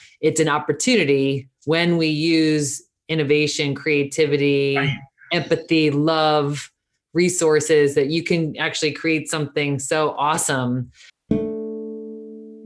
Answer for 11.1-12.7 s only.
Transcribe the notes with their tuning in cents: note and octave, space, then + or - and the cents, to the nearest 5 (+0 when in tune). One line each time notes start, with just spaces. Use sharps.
A3 +0 D4 +0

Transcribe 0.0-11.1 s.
it's an opportunity when we use innovation, creativity, right. empathy, love, resources that you can actually create something so awesome